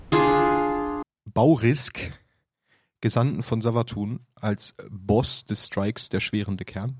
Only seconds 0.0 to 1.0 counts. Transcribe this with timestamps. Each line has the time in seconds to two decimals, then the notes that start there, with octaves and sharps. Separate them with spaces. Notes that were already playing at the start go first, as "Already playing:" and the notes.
0.12 D4 F4 G#4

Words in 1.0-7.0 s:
Baurisk, Gesandten von Savatun, als Boss des Strikes der schwerende Kern.